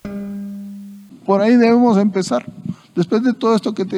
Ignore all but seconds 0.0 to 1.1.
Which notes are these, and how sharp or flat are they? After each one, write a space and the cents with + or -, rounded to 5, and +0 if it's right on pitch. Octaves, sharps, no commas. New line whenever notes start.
G3 +35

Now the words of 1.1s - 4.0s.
Por ahí debemos empezar. Después de todo esto que te